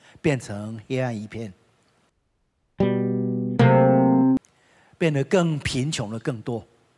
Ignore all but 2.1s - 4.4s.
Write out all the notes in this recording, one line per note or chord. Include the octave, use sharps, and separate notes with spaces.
B2 G3
C3 F#3 A3 A#3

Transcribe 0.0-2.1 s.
变成黑暗一片。